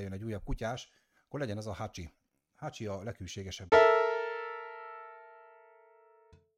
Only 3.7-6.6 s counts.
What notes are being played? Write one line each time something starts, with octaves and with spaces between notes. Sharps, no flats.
A4 A#4 E5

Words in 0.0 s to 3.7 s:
jön egy újabb kutyás, akkor legyen ez a Hachi. Hachi a leghűségesebb